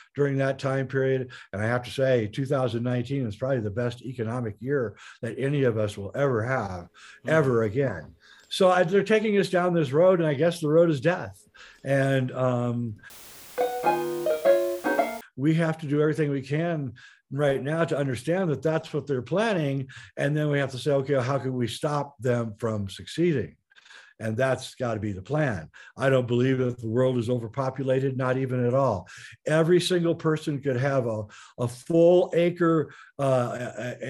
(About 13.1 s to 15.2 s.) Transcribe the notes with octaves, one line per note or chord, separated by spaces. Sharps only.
B4 F#5
D#3 B3 F4 D#5 G#5
A#4 D#5
F4 C#5 E5
B3 C#4 D#4 F#4 G#4
A#3 A4 E5 F5